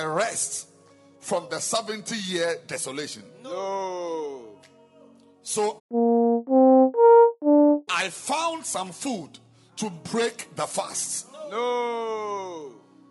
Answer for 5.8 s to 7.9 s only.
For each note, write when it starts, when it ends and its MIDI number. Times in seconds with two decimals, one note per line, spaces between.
5.93 6.36 58
6.50 6.84 60
6.97 7.26 70
7.44 7.73 62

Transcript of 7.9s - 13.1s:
I found some food to break the fast. No.